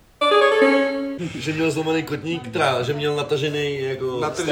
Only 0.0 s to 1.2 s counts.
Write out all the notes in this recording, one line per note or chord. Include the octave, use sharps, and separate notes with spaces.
D5
G#4
C#5
A4
C#4